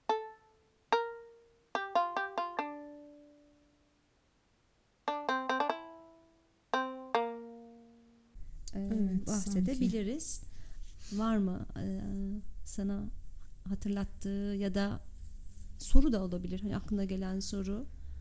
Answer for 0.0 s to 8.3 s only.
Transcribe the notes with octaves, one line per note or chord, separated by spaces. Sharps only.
A4
A#4
G4
F4
G4
F4
D4
D4
C4
C4
D4
E4
C4
A#3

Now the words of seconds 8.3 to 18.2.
e, Evet, bahsedebiliriz. Var mı e, sana hatırlattığı ya da soru da olabilir. Hani aklına gelen soru.